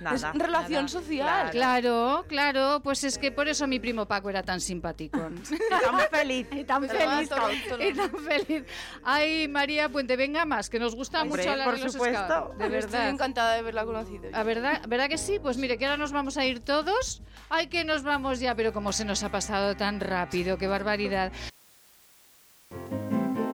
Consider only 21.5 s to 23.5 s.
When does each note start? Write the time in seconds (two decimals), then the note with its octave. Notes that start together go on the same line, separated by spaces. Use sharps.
22.71 F2 C3
22.91 G#2 C4 D#4
23.10 E3 G3 A3 C4
23.34 A3 C4 D#4 F#4 A4 A#4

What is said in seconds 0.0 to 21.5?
Nada. Es relación social. Claro, claro, pues es que por eso mi primo Paco era tan simpático. Tan feliz. y tan feliz. Y tan feliz. Ay, María Puente, venga más, que nos gusta Hombre, mucho hablar por de los supuesto. scouts. De Estoy verdad. encantada de haberla conocido. ¿A verdad, ¿Verdad que sí? Pues mire, que ahora nos vamos a ir todos. Ay, que nos vamos ya, pero como se nos ha pasado tan rápido, qué barbaridad.